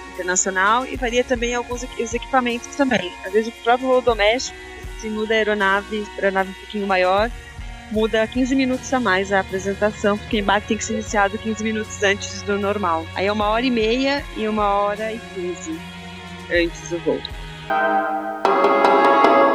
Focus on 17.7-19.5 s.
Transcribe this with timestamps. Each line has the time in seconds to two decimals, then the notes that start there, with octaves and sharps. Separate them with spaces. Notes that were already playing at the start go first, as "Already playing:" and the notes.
Already playing: G#3 D#4 A#4 E5 G5
18.45 G3 C#4 E4 G#4 C#5
18.64 G#3
18.85 G3
19.05 D#3
19.24 E3